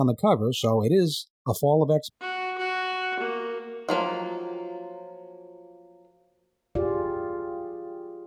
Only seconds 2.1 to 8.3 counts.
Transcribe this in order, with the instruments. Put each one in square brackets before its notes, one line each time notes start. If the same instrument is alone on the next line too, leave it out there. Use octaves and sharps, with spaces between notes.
[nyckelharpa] F#4
F#4
A#3
[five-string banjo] F3 F#3 A#3
[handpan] F4 G4 G#4 D5 F5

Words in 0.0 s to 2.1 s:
on the cover, so it is a Fall of X